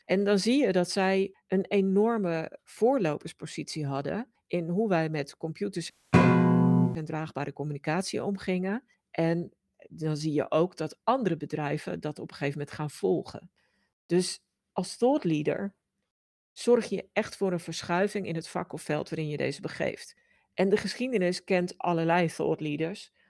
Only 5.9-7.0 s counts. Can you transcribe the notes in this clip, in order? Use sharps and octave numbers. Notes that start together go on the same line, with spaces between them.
B2 F3 G#3 B4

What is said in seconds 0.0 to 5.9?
En dan zie je dat zij een enorme voorloperspositie hadden in hoe wij met computers